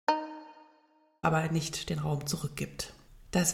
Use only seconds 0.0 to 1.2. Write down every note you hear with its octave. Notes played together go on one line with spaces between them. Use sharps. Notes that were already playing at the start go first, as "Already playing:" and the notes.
D#4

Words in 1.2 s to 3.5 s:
aber nicht den Raum zurückgibt. Das